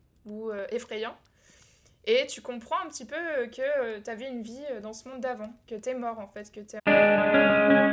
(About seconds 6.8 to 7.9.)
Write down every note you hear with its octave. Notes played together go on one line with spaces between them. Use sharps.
G#3 D4
G#3
C#4
G#3
C#4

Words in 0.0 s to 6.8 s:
ou euh, effrayants. Et tu comprends un petit peu euh, que euh, t'avais une vie dans ce monde d'avant, que t'es mort en fait, que t'es